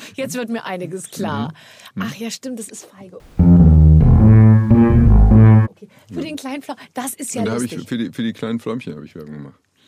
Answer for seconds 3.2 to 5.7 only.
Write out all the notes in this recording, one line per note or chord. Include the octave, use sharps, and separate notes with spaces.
F2
D#2
E1
A2
A#2
E1
G#1
A2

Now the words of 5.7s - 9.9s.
Okay. Für den kleinen Pflaumen, das ist ja da habe ich lustig. für die, für die kleinen Fläumchen habe ich Werbung gemacht.